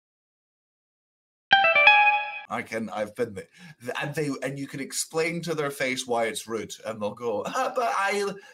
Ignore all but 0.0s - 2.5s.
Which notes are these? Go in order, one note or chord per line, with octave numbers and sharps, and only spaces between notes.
G5
E5
D5
G#5